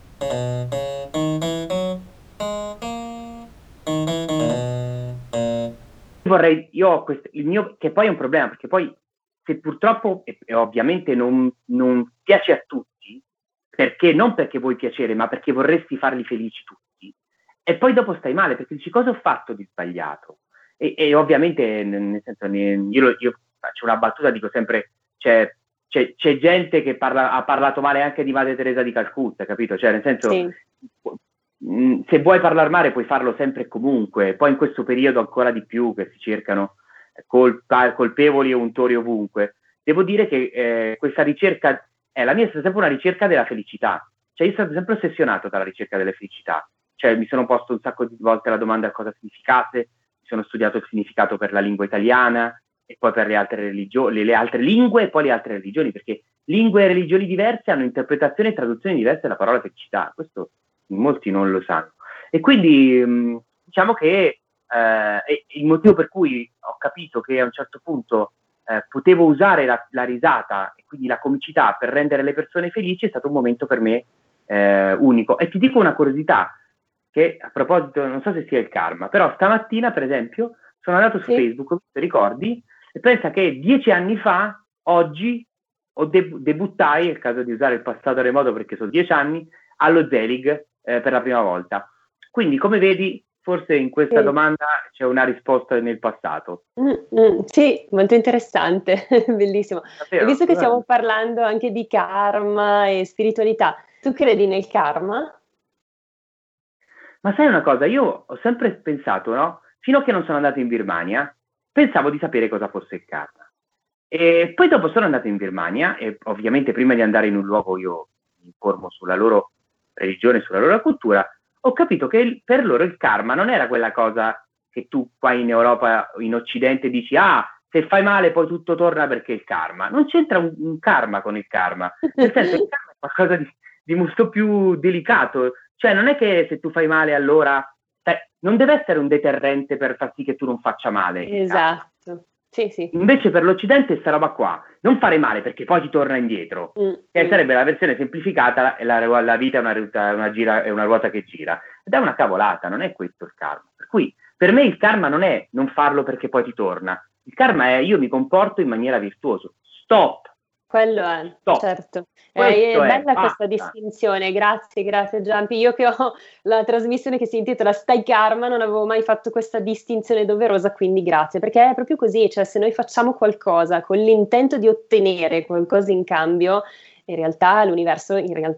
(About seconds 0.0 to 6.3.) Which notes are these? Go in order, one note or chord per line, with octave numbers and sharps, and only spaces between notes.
C#3
B2
C#3
D#3
E3
F#3
G#3
A#3
D#3
E3
D#3
A#2
B2
A#2